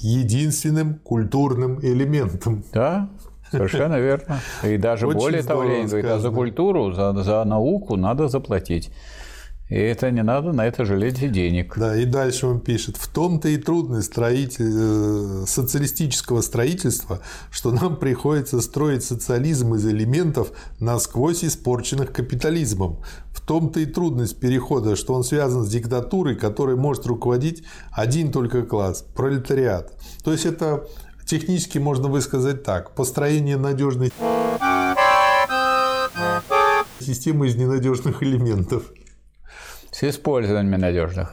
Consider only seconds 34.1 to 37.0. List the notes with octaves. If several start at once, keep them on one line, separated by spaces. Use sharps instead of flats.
E3 A3 A#3
F#2 C#4 F#5 G5 D6
C#5 D5 G5 B5 C6 E6
C4 D#6 E6 G6
G#2 F3 D#6 G6
G#4 A4 C#5 G5 D6 D#6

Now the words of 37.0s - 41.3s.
системы из ненадежных элементов. С использованием надежных